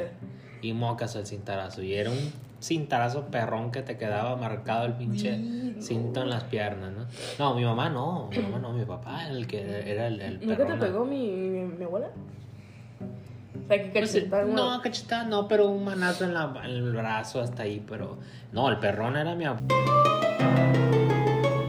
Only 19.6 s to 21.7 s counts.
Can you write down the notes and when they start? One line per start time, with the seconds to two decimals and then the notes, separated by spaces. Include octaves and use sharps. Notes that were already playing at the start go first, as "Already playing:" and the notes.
Already playing: C2
19.70 C5
19.87 D5
20.05 D#5
20.22 E5
20.39 C#2 C3 E3 C4 D#5
20.56 E5
20.74 A#4
20.92 A4
21.10 G#4
21.27 A4
21.44 C#5